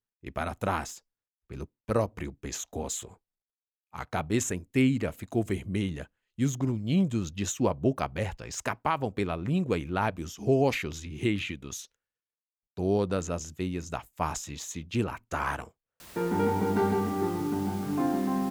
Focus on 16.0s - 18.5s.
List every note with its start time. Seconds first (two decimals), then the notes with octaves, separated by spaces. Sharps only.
16.16 F3 A#4
16.31 G2
16.39 A#4
16.47 G2
16.61 G2 A#4
16.76 G2 G4
16.91 G2 G4
17.06 G2
17.22 F3
17.37 D3
17.52 G2
17.67 G2
17.83 D3
17.97 C4 F4
18.13 G3
18.27 C4